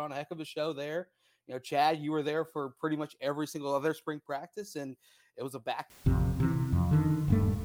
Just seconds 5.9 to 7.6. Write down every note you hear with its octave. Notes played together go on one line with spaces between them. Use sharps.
A1 F2 C3
C3 E3
F2
D3 D#3
D#1 G2 A3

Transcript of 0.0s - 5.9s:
on a heck of a show there. You know, Chad, you were there for pretty much every single other spring practice, and it was a back